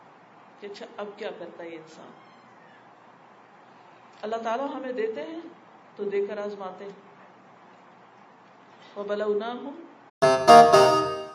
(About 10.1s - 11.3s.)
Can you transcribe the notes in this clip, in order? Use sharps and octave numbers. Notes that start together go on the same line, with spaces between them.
C3
D#3 A#3 D#4
C3 D#4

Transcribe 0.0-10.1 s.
کہ اچھا اب کیا کرتا ہے یہ انسان؟ اللہ تعالیٰ ہمیں دیتے ہیں تو دے کر آزماتے ہیں۔ وہ بلا ہوں